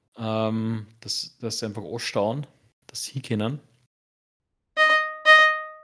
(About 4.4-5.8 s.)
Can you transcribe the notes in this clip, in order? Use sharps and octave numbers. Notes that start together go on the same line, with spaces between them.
D#5
D#5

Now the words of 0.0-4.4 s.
ähm, dass, dass sie einfach anstauen, dass sie können